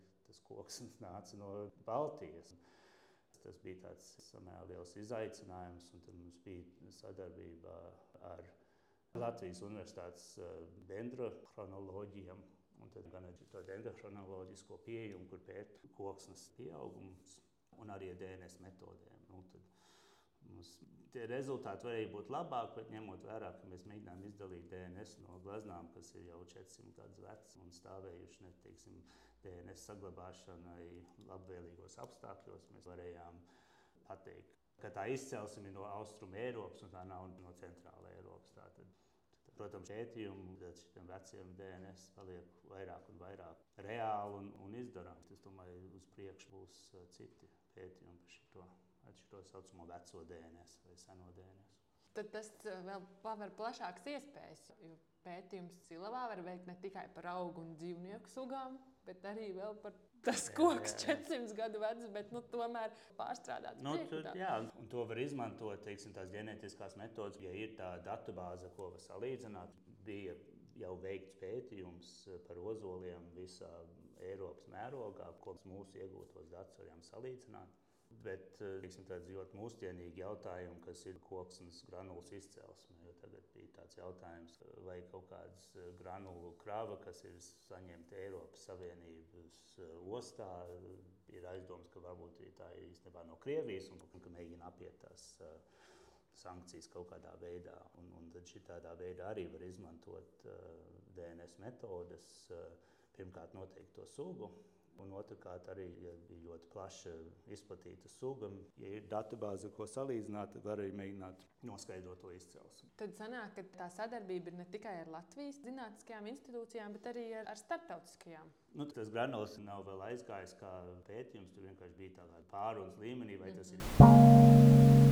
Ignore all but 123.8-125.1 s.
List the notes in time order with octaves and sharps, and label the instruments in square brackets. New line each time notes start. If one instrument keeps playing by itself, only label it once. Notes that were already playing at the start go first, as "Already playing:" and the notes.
[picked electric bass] C#3 G#3 A#3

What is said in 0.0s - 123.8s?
tas koks nāca no Baltijas. Tas bija tāds samērā liels izaicinājums, un tad mums bija sadarbība ar Latvijas Universitātes eh, dendrochronoloģiem. Un tad gan ar to dendrochronoloģisko pieeju, kur pēta koksnes pieaugums un arī ar DNS metodēm. Nu, Mums tie rezultāti varēja būt labāki, bet ņemot vērā, ka mēs mēģinām izdalīt DNS no gleznām, kas ir jau 400 gadus vecas un stāvējuši ne, teiksim, DNS saglabāšanai labvēlīgos apstākļos, mēs varējām pateikt, ka tā izcelsme ir no austrumu Eiropas un tā nav no centrāla Eiropas. Tātad, protams, pētījumi šiem veciem DNS paliek vairāk un vairāk reāli un, un izdarāmi. Es domāju, uz priekšu būs uh, citi pētījumi par šo ar šo saucamo veco DNS vai seno DNS. Tad tas eh, vēl paver plašākas iespējas. Pētījums Silavā var veikt ne tikai par augu un dzīvnieku sugām, bet arī par tas koks, jā, jā. 400 gadu vecs, bet nu, tomēr pārstrādāts. Nu, tur, jā, un to var izmantot teiksim, tās ģenētiskās metodas, ja ir tā datubāze, ko var salīdzināt. Bija jau veikts pētījums par ozoliem visā Eiropas mērogā, ko mūsu iegūtos datus varam salīdzināt. Bet eh, teiksim, tāds ļoti mūsdienīgi jautājums, kas ir koksnes granulas izcelsme. Jo tagad bija tāds jautājums, vai kaut kāda eh, granulu krāva, kas ir saņemta Eiropas Savienības eh, ostā, ir aizdoms, ka varbūt tā ir īstenībā no Krievijas un ka mēģina apiet tās sankcijas kaut kādā veidā. Un, un tad šādā veidā arī var izmantot DNS metodes, pirmkārt noteikt to sugu Un otrkārt, arī ja bija ļoti plaša izplatīta suga. Ja ir datubāze, ko salīdzināt, var arī mēģināt noskaidrot to izcelsmi. Tad sanāk, ka tā sadarbība ir ne tikai ar Latvijas zinātniskajām institūcijām, bet arī ar, ar starptautiskajām. Nu, tas granulis nav vēl aizgājis kā pētījums. Tur vienkārši bija tādā pārunas līmenī, vai tas mm -hmm.